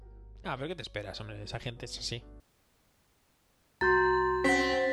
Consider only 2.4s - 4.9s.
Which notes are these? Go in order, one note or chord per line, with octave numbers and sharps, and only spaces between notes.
C2 F#4 A#5 C6 G6 A6
C4 C#4 F#5 B6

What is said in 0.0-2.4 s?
Ah, pero ¿qué te esperas, hombre? Esa gente es así.